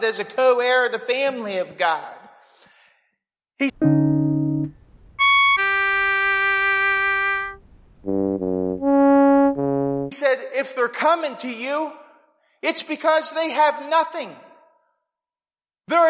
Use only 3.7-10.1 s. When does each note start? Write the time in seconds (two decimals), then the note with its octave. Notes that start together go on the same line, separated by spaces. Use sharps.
3.82 D3 C#4 D#4
5.20 C#6
5.58 G4
8.06 G2
8.39 F#2
8.81 C#4
9.57 C#3